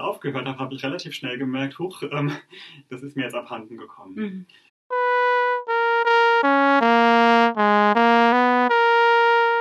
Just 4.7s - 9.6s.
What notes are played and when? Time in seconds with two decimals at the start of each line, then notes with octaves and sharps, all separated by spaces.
4.91 B4
5.68 A#4
6.05 A#4
6.43 C#4
6.81 A#3
7.57 G#3
7.95 A#3
8.33 B3
8.70 A#4